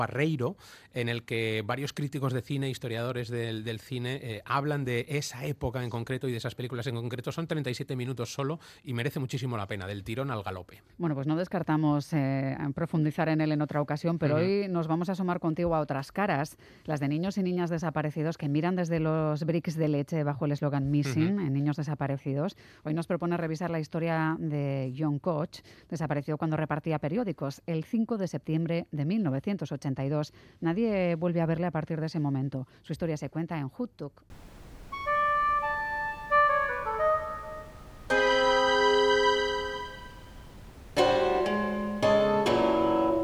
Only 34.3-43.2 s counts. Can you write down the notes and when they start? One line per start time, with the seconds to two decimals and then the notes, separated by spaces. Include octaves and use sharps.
34.92 C#6
35.07 D5
35.63 A5
36.31 D5
36.49 C#5
36.69 B4
36.86 A4
36.99 D#5
38.10 C4 G#4 D#5 B5 G6
40.97 A2 G3 F#4 C5 F#5
41.46 G#3
42.02 C#3 G#3 G#4 A4 A5
42.46 F#2 A#2 E3 F#3 E4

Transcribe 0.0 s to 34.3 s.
Barreiro, en el que varios críticos de cine, historiadores del, cine, eh, hablan de esa época en concreto y de esas películas en concreto. Son 37 minutos solo y merece muchísimo la pena, del tirón al galope. Bueno, pues no descartamos eh, profundizar en él en otra ocasión, pero hoy nos vamos a asomar contigo a otras caras, las de niños y niñas desaparecidos que miran desde los bricks de leche bajo el eslogan Missing, en niños desaparecidos. Hoy nos propone revisar la historia de John Koch, desapareció cuando repartía periódicos el 5 de septiembre de 1982. Nadie vuelve a verle a partir de ese momento. Su historia se cuenta en Took